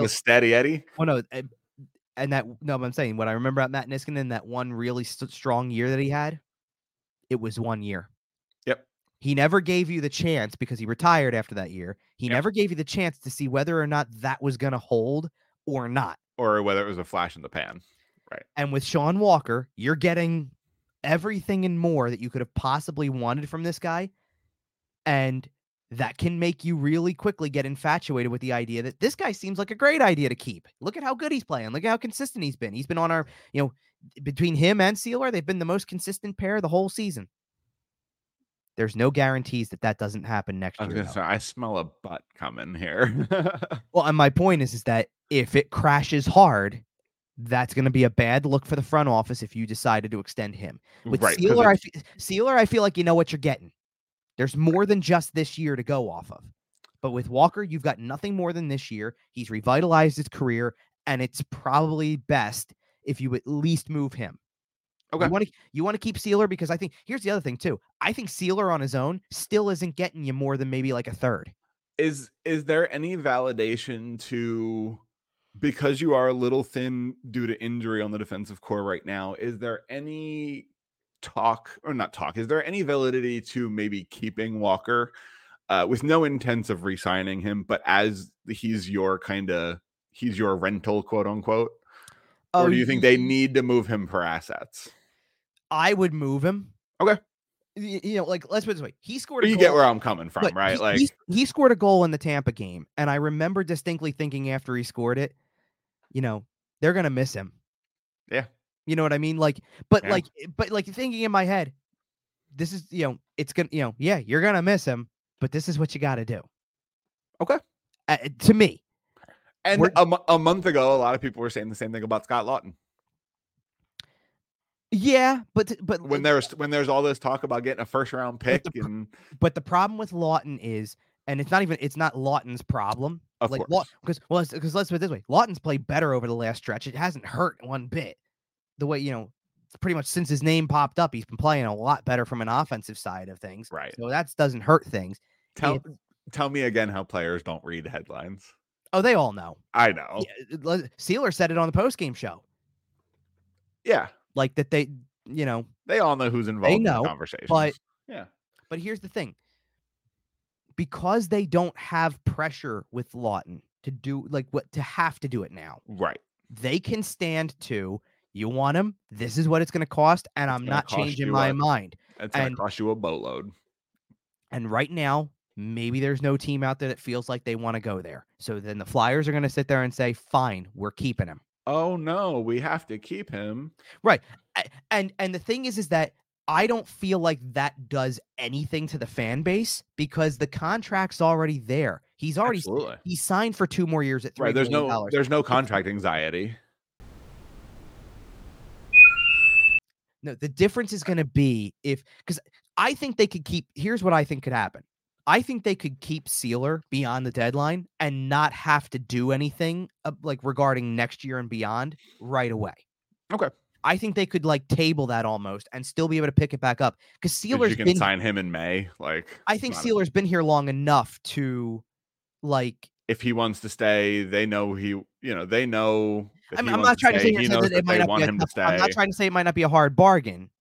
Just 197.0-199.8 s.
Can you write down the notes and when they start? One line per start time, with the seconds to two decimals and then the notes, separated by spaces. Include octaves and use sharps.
198.93 D#7
199.04 F6
199.15 F7
199.27 E7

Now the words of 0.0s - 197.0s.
was Steady Eddie. Oh no, uh, and that no, but I'm saying what I remember about Matt Niskanen, that one really st- strong year that he had, it was one year. Yep. He never gave you the chance because he retired after that year. He Yep. never gave you the chance to see whether or not that was going to hold or not. Or whether it was a flash in the pan. Right. And with Sean Walker, you're getting everything and more that you could have possibly wanted from this guy. And that can make you really quickly get infatuated with the idea that this guy seems like a great idea to keep. Look at how good he's playing. Look at how consistent he's been. He's been on our, you know, between him and Seeler, they've been the most consistent pair the whole season. There's no guarantees that that doesn't happen next I year. say I smell a butt coming here. Well, and my point is, is that if it crashes hard, that's going to be a bad look for the front office if you decided to extend him. With right. Seeler, I it- fe- Seeler, I feel like you know what you're getting. There's more than just this year to go off of. But with Walker, you've got nothing more than this year. He's revitalized his career, and it's probably best if you at least move him. Okay. You want to you want to keep Seeler because I think here's the other thing too. I think Seeler on his own still isn't getting you more than maybe like a third. is is there any validation to because you are a little thin due to injury on the defensive core right now is there any talk or not talk is there any validity to maybe keeping walker uh, with no intents of re-signing him but as he's your kind of he's your rental quote unquote or do you think they need to move him for assets I would move him. Okay. You know, like let's put it this way: he scored. A you goal, get where i'm coming from right he- like he, he scored a goal in the Tampa game, and I remember distinctly thinking after he scored it, you know, they're gonna miss him. Yeah. You know what I mean? Like, but Yeah. like, but like thinking in my head, this is you know, it's gonna you know, yeah, you're gonna miss him, but this is what you got to do. Okay. Uh, to me, and a, a month ago a lot of people were saying the same thing about scott laughton yeah, but but when there's when there's all this talk about getting a first round pick the and but the problem with Laughton is, and it's not even it's not Laughton's problem. of like course because well because let's put it this way Laughton's played better over the last stretch. It hasn't hurt one bit. The way you know, pretty much since his name popped up, he's been playing a lot better from an offensive side of things. right So that doesn't hurt things. tell it's- tell me again how players don't read headlines Oh, they all know. i know Yeah, Seeler said it on the post game show, yeah like that they, you know. they all know who's involved in know, the conversation but- yeah But here's the thing: because they don't have pressure with Laughton to do like what to have to do it now. right they can stand to you want him this is what it's going to cost and It's i'm not changing my what? mind it's gonna And- cost you a boatload and right now maybe there's no team out there that feels like they want to go there so then the flyers are going to sit there and say fine we're keeping him oh no we have to keep him Right. and and the thing is is that i don't feel like that does anything to the fan base because the contract's already there he's already Absolutely. he's signed for two more years at three right there's no dollars. there's no contract anxiety